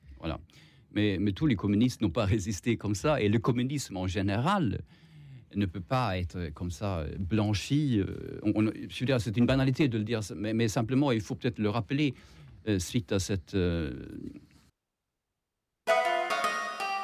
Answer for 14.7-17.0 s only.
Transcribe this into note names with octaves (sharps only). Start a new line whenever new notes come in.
B4 E5 F#5 D#6
F4
C#5 D#5 F5 F#5
D#5
G4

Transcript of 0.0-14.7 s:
Voilà. Mais tous les communistes n'ont pas résisté comme ça. Et le communisme en général ne peut pas être comme ça euh, blanchi. euh, on- on- je veux dire, c'est une banalité de le dire, mais, mais simplement, il faut peut-être le rappeler euh, suite à cette, euh,